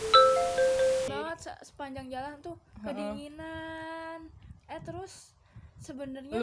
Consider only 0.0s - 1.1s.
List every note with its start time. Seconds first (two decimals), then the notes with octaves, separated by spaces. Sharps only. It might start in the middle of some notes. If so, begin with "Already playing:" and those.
Already playing: A4
0.14 C5 E6
0.36 F5
0.58 C5
0.79 C5